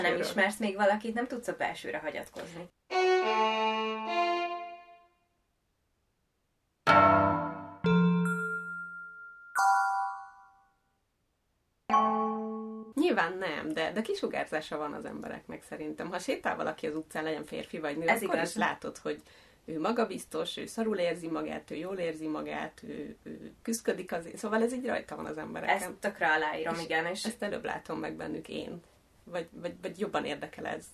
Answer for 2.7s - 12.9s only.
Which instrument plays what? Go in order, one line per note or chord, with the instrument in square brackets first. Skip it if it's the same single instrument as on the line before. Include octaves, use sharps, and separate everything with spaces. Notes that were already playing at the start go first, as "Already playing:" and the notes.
[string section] F#4
A3
F4
[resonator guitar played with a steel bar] E2 G2
[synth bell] F3 A4
F6
G5 B5 C#6 D6 F6 F#6
[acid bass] A3 [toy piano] G5 G#5 C#6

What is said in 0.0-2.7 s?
De ha nem ismersz még valakit, nem tudsz a belsőre hagyatkozni.